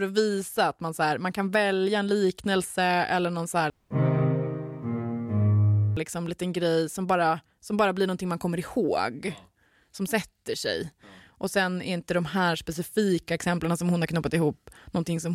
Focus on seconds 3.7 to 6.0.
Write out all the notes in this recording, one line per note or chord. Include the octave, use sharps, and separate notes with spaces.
C3 D#3
A#2
G#2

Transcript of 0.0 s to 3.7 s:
att visa att man, så här, man kan välja en liknelse eller någon så här,